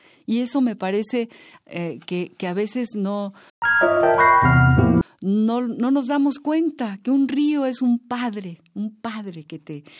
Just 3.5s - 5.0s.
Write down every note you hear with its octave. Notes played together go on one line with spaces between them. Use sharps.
A#5 F6 G#6
F4 C#5 D#5 E5
A#4 E5 G5 A5 G6
B5 C#6 F#6 G6 A#6 C7
E2 C3 F#5 F6
A2 F3 A#3 B3 E4 G4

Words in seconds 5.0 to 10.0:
no, no, nos damos cuenta, que un río es un padre, un padre que te,